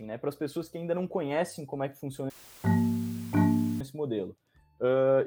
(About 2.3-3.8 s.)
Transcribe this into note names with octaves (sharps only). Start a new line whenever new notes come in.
G#2 F3 A#3
G#2 F3 A#3 D4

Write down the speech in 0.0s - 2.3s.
né? Para as pessoas que ainda não conhecem como é que funciona